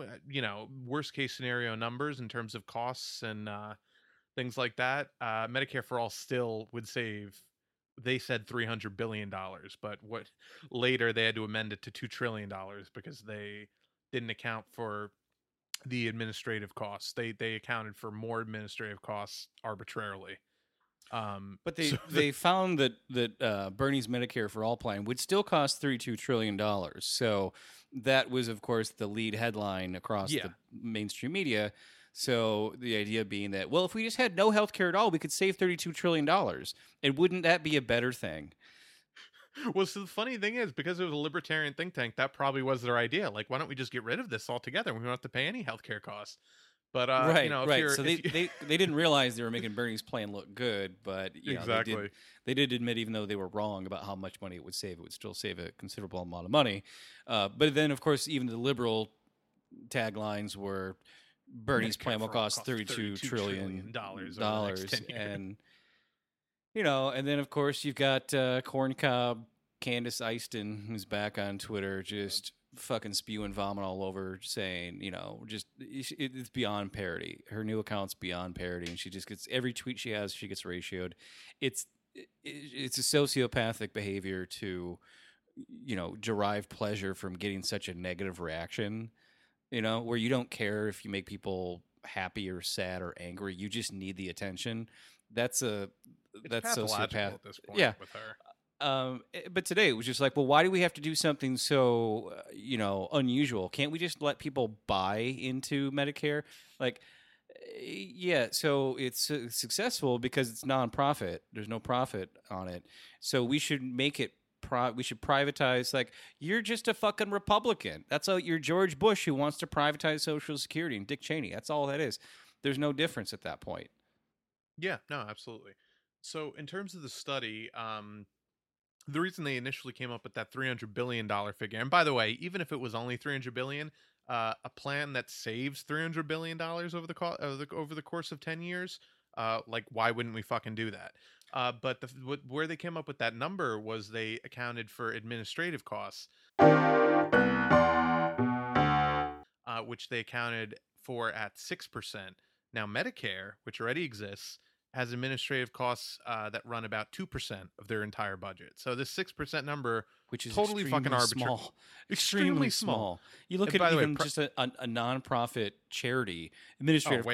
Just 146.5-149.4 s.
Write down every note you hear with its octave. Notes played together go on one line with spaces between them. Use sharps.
D#3 C4 D4 F4 G4
C2 B3 F#6
E2 D5 C6
B2
D2